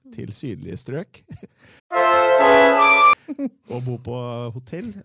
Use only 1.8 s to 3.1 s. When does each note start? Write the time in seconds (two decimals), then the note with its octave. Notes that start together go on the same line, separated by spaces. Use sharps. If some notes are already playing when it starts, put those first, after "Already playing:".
1.93 F4 A4 C5 E5
2.39 C#4 G#4 B4 E5 A5
2.78 D6